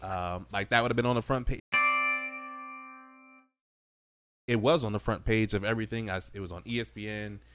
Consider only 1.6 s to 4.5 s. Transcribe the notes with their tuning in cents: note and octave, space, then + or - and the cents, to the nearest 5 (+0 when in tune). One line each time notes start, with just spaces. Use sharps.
C4 +0 D5 +0